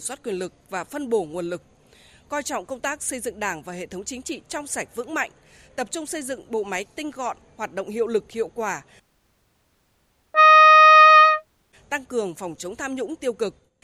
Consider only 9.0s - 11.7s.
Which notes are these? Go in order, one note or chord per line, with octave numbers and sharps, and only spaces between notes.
D#5